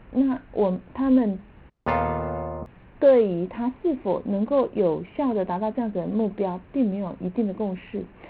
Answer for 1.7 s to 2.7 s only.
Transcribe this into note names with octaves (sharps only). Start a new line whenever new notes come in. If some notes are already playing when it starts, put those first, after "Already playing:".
D#2 A#2 B3 F4 A4 F5